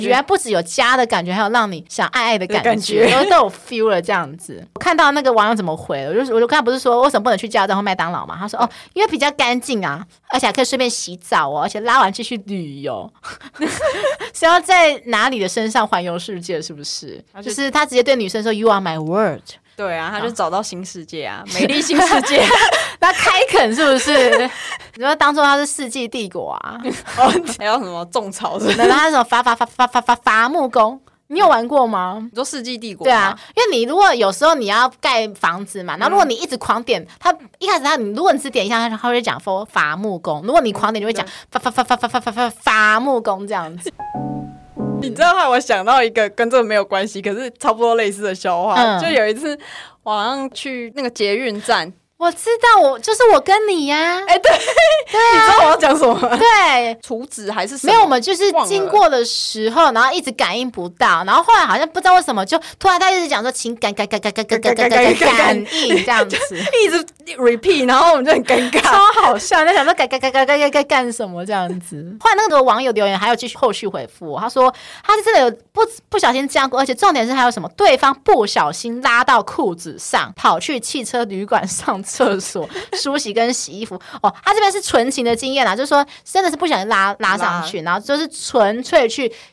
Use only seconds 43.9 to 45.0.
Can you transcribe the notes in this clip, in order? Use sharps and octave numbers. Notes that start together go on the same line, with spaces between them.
G#5
C#3 G#3 B3 D4 F#5
C#3 G#3 B3 D4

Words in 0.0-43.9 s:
原来不只有家的感觉，还有让你想爱爱的感觉，都都有 feel 了这样子。我看到那个网友怎么回，我就我就刚才不是说为什么不能去加油站或麦当劳嘛？他说：“哦，因为比较干净啊。”而且还可以顺便洗澡哦，而且拉完继续旅游，是要在哪里的身上环游世界？是不是？就是他直接对女生说 “You are my world”。对啊，他就找到新世界啊，美丽新世界。那开垦是不是？你说当做他是世纪帝国啊？还有什么种草？然后他什么伐伐伐伐伐伐伐木工？你有玩过吗？你说《世纪帝国》对啊，因为你如果有时候你要盖房子嘛，然后如果你一直狂点，他一开始他你如果你只点一下，他他会讲说伐木工；如果你狂点，就会讲伐伐伐伐伐伐伐伐伐木工这样子。